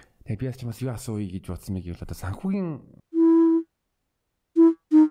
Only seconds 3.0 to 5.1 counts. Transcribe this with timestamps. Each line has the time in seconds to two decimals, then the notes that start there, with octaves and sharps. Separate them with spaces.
3.14 E4
4.56 E4
4.92 D#4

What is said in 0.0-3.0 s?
Тэгээ би бас юу асууя гэж бодсон мэг юу л одоо санхүүгийн